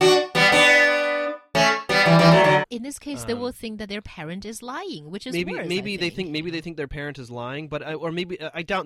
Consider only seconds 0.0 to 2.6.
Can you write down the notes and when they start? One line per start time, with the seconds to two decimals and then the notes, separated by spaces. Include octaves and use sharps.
0.01 D4 F#4
0.35 G3 B3
0.52 B3 D4
1.55 A3 C#4
1.89 G3 B3
2.06 E3 G3
2.19 E3 G3
2.31 F#3 A3
2.44 D3 F#3